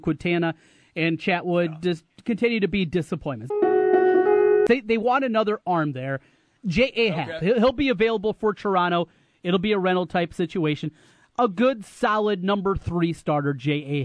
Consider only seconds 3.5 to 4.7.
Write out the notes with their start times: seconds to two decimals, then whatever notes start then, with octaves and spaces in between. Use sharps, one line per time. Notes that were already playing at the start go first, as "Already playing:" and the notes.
Already playing: G#4
3.62 F#4
3.93 F#4
4.14 F#4
4.25 G#4